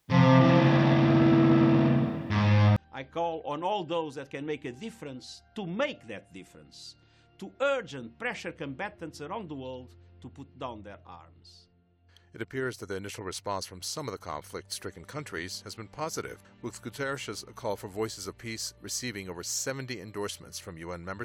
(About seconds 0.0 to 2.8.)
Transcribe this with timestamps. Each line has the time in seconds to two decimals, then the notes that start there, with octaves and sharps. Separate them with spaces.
0.11 C3 F3
0.41 D#2 C#3 E4
2.30 G#2